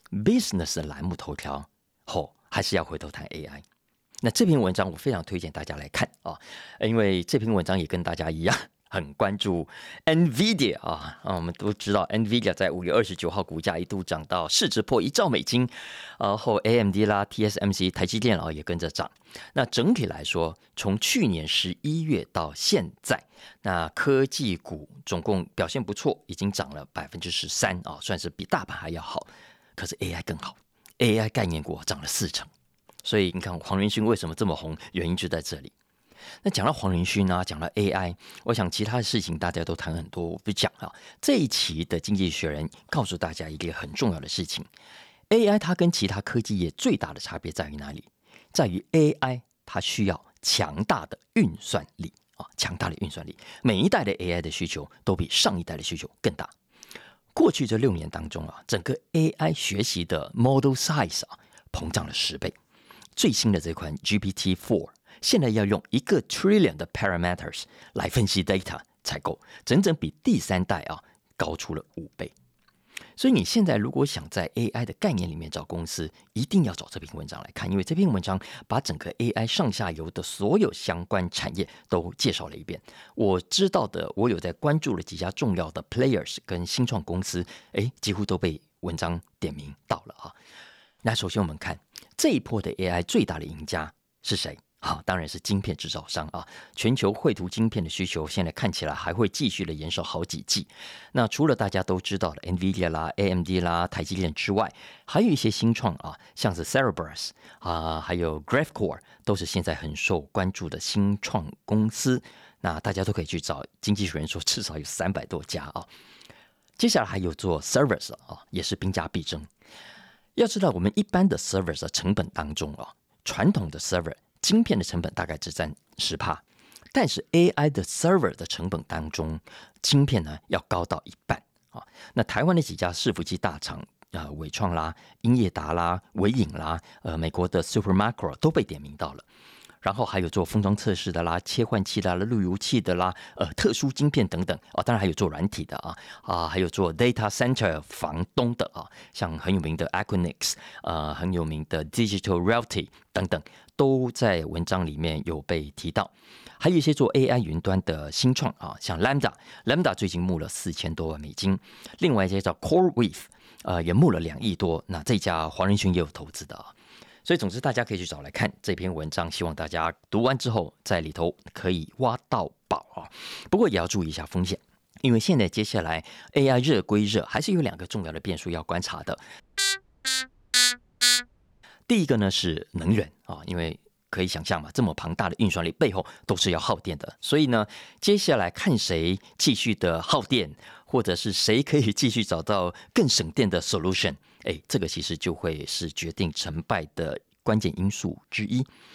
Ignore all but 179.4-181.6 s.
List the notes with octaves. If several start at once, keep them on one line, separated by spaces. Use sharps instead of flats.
G4
C4
B3
B3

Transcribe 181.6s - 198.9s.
第一个呢是能源啊，因为可以想象嘛，这么庞大的运算力背后都是要耗电的，所以呢，接下来看谁继续的耗电，或者是谁可以继续找到更省电的 solution，哎，这个其实就会是决定成败的关键因素之一。